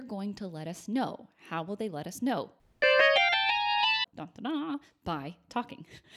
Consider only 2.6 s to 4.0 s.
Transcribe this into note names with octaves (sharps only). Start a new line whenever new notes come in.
C5 D5
C#5 D#5
F5 G5
G5 A5
G#5 A#5
A5 B5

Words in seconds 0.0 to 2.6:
going to let us know. How will they let us know?